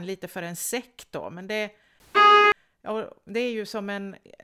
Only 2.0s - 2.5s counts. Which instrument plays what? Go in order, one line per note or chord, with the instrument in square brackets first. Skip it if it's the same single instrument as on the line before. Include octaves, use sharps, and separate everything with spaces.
[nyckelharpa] G#4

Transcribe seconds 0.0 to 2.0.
lite för en sekt då, men det,